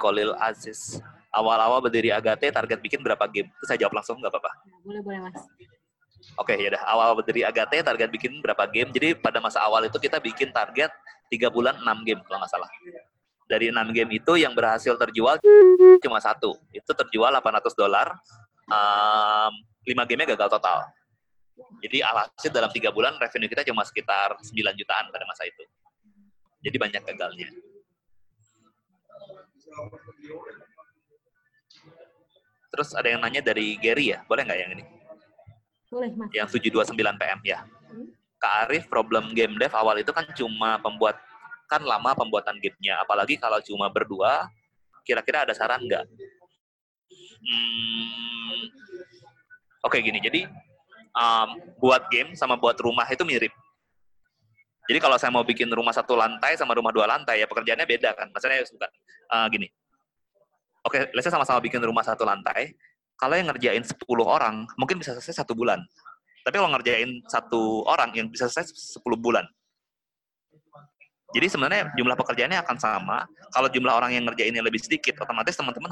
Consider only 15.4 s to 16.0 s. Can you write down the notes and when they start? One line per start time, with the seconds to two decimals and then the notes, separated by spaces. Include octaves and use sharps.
15.44 G#4
15.62 F#4
15.78 F#4